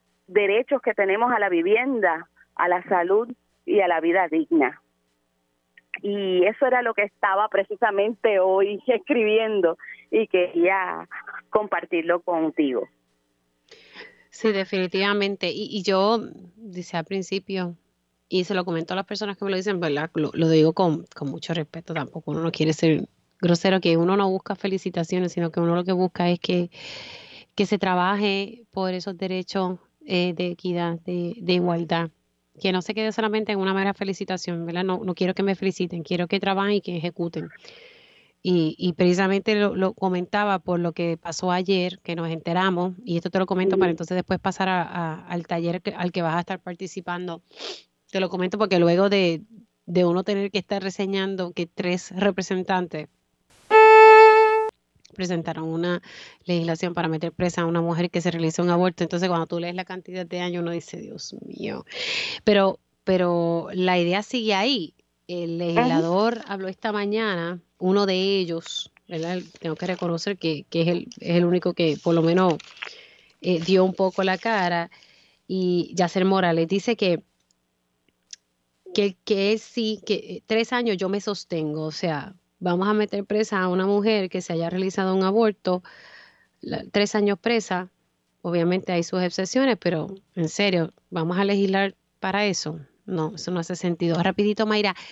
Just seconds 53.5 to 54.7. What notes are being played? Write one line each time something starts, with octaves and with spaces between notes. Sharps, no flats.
A4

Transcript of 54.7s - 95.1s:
presentaron una legislación para meter presa a una mujer que se realizó un aborto. Entonces, cuando tú lees la cantidad de años, uno dice, Dios mío. Pero, pero la idea sigue ahí. El legislador habló esta mañana, uno de ellos, ¿verdad? Tengo que reconocer que, es, el, único que por lo menos eh, dio un poco la cara. Y Yacer Morales dice que que, que sí, que tres años yo me sostengo, o sea, vamos a meter presa a una mujer que se haya realizado un aborto, tres años presa, obviamente hay sus excepciones, pero en serio, vamos a legislar para eso. No, eso no hace sentido. Rapidito, Mayra,